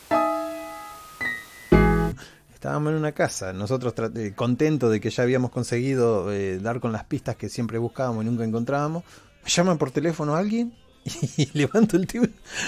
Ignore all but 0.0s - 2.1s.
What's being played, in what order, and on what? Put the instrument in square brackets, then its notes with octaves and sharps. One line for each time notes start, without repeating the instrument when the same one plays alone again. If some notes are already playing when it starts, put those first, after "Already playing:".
[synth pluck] D#4 A5 A6 [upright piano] E5 G#5 D#6
[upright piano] A#6 B6
[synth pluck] A1 G#3 F#4 [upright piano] E3 G#4 C7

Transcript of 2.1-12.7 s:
Estábamos en una casa, nosotros eh, contentos de que ya habíamos conseguido eh, dar con las pistas que siempre buscábamos y nunca encontrábamos. Me llaman por teléfono a alguien y levanto el tío.